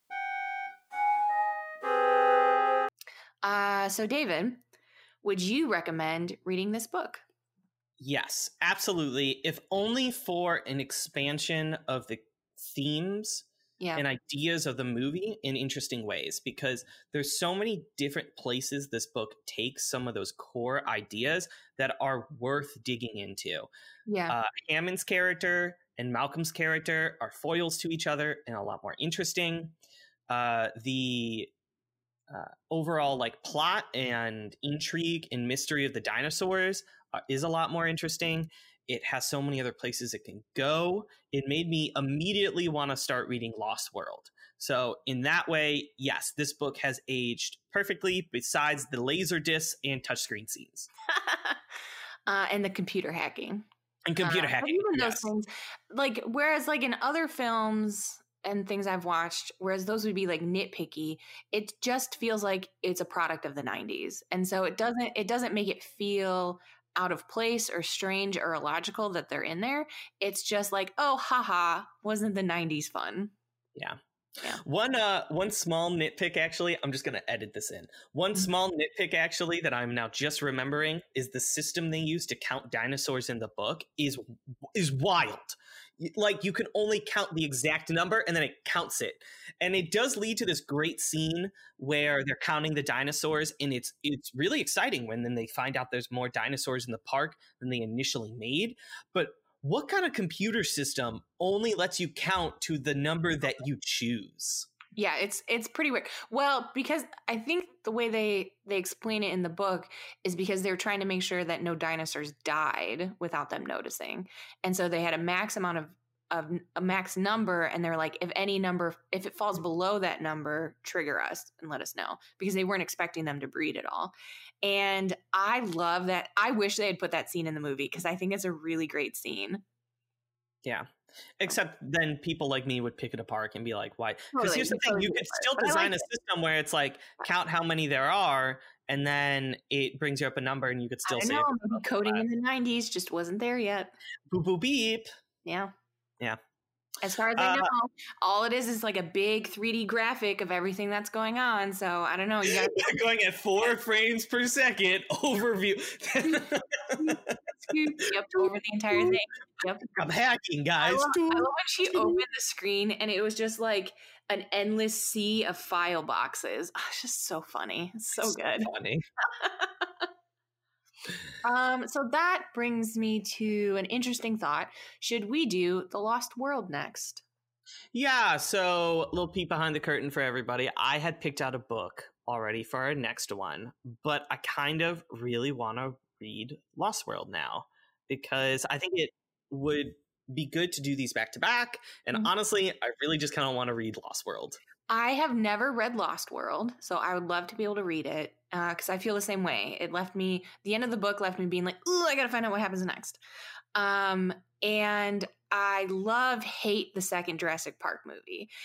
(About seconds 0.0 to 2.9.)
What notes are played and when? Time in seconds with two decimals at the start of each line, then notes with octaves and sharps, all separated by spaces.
0.10 F#5 G5
0.92 F#5 G#5
1.29 D#5
1.82 C4 G4 G#4 B4
2.66 C5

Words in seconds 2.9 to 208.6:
Uh, so, David, would you recommend reading this book? Yes, absolutely. If only for an expansion of the themes yeah. and ideas of the movie in interesting ways because there's so many different places this book takes some of those core ideas that are worth digging into. Yeah. Uh, Hammond's character and Malcolm's character are foils to each other and a lot more interesting. Uh, the uh, overall like plot and intrigue and mystery of the dinosaurs uh, is a lot more interesting. It has so many other places it can go. It made me immediately want to start reading Lost World. So, in that way, yes, this book has aged perfectly, besides the laser discs and touchscreen scenes. uh, and the computer hacking. And computer uh, hacking. Yes. those things, like, whereas, like, in other films, and things I've watched, whereas those would be like nitpicky, it just feels like it's a product of the 90s. And so it doesn't it doesn't make it feel out of place or strange or illogical that they're in there. It's just like, oh, haha, wasn't the 90s fun? Yeah. Yeah. One uh one small nitpick actually, I'm just going to edit this in. One mm-hmm. small nitpick actually that I'm now just remembering is the system they use to count dinosaurs in the book is is wild like you can only count the exact number and then it counts it. And it does lead to this great scene where they're counting the dinosaurs and it's it's really exciting when then they find out there's more dinosaurs in the park than they initially made. But what kind of computer system only lets you count to the number that you choose yeah, it's it's pretty weird. Well, because I think the way they they explain it in the book is because they're trying to make sure that no dinosaurs died without them noticing. And so they had a max amount of of a max number and they're like if any number if it falls below that number trigger us and let us know because they weren't expecting them to breed at all and i love that i wish they had put that scene in the movie because i think it's a really great scene yeah. Except then people like me would pick it apart and be like, why? Because totally. here's the thing you could still design like a system where it's like count how many there are and then it brings you up a number and you could still say coding in the 90s just wasn't there yet. Boop boop beep. Yeah. Yeah. As far as I uh, know, uh, all it is is like a big 3D graphic of everything that's going on. So I don't know. You going at four frames per second overview. yep, over the entire thing. Yep. I'm hacking, guys. I love, I love when she opened the screen and it was just like an endless sea of file boxes. Oh, it's just so funny. It's so it's good. funny. Um, so that brings me to an interesting thought. Should we do The Lost World next? Yeah, so a little peek behind the curtain for everybody. I had picked out a book already for our next one, but I kind of really want to read Lost World now because I think it would be good to do these back to back. And Mhm. honestly, I really just kind of want to read Lost World. I have never read Lost World, so I would love to be able to read it because I feel the same way. It left me, the end of the book left me being like, ooh, I got to find out what happens next. Um, and I love, hate the second Jurassic Park movie.